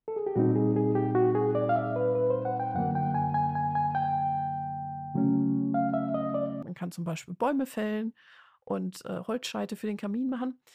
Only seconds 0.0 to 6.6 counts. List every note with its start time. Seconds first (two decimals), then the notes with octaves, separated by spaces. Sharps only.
0.08 A4
0.16 G#4
0.26 G4
0.36 A#2 G3 C4 D#4 F#4
0.56 G#4
0.76 G#4
0.95 G4
1.15 F#4
1.35 G#4
1.55 D5
1.69 F5
1.76 E5
1.96 B4
2.15 B4
2.30 C5
2.45 F#5
2.60 G5
2.75 F#2 D3 F#3 A#3 F#5
2.95 G5
3.15 G#5
3.34 G#5
3.55 G#5
3.75 G#5
3.95 G5
5.14 C#3 F#3 A3 C#4
5.74 F5
5.94 E5
6.14 D#5
6.34 D5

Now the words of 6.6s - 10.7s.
Man kann zum Beispiel Bäume fällen und äh, Holzscheite für den Kamin machen.